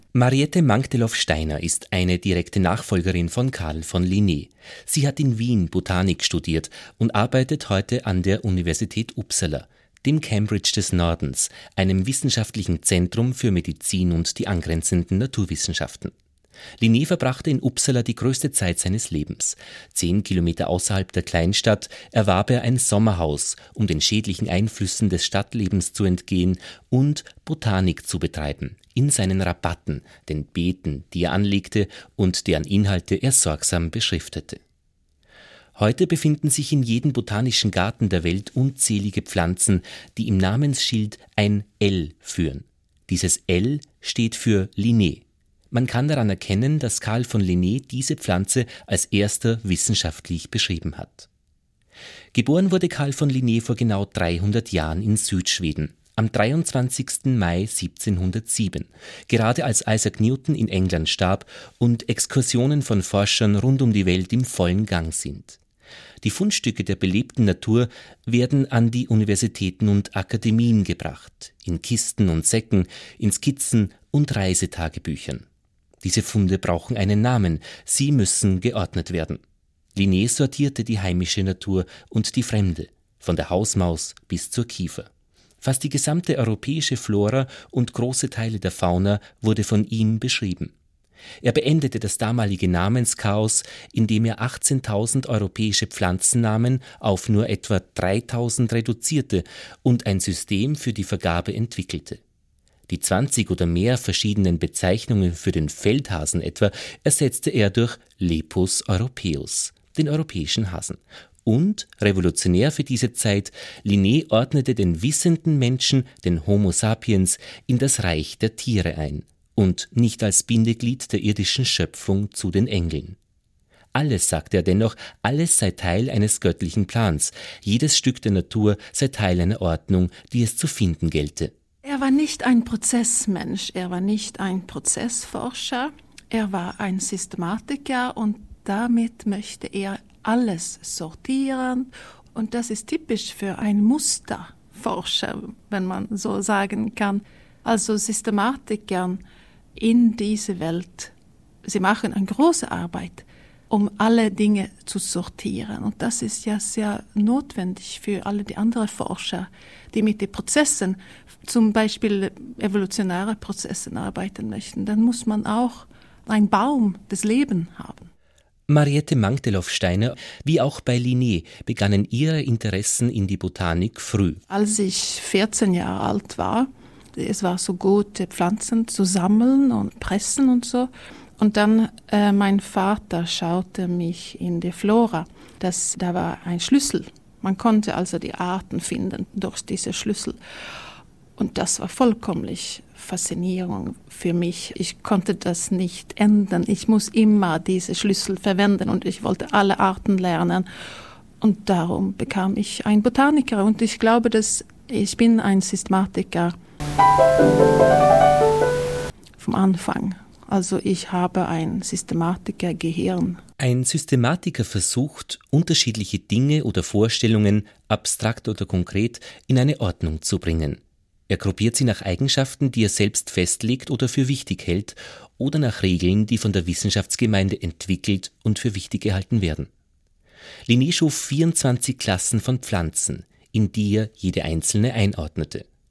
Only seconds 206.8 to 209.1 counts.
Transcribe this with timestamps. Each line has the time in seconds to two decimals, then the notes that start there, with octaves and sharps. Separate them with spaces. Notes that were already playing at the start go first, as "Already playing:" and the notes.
Already playing: D3
206.98 G5 B5
207.18 C5 E5
207.39 E2 D3 G3 D4 B4
207.59 A4 C5
207.79 C5 E5
207.90 D5 F#5
208.00 D5 F#5
208.10 E5 G5
208.20 D5 F#5
208.41 A4
208.61 B4